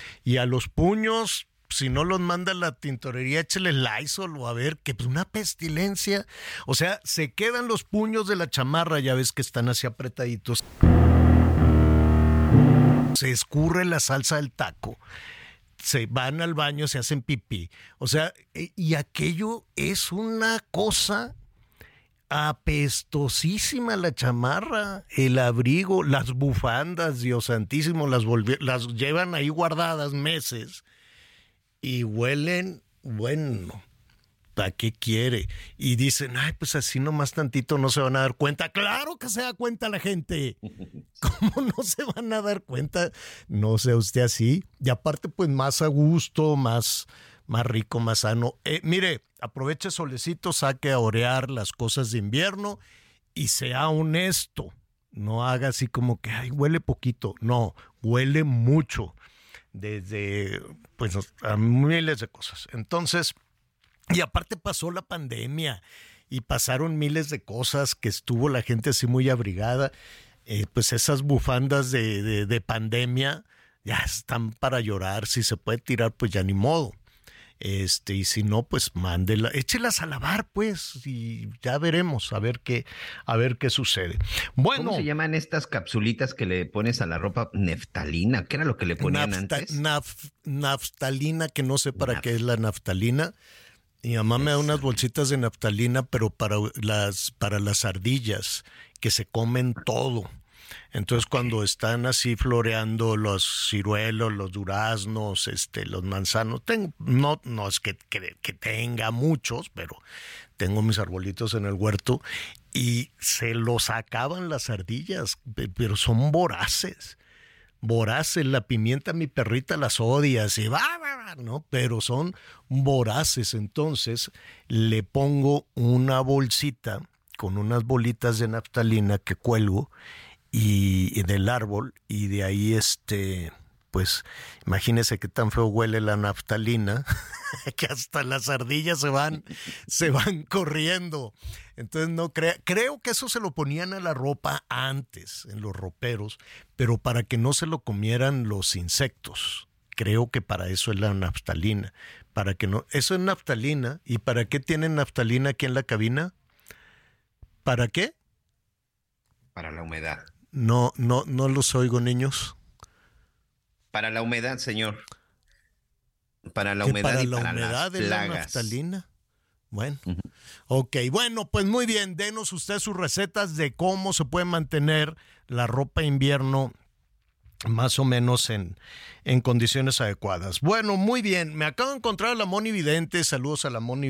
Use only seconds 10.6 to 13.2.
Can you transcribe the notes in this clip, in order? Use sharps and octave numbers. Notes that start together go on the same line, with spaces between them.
E1 E2 B2 F3
D#2 A#2
A#2 D3 B3 D4